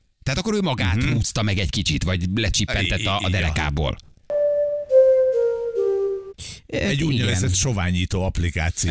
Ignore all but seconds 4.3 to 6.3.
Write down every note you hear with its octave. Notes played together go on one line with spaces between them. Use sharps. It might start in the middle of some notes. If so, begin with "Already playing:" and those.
Already playing: D5
C5
A#4
G4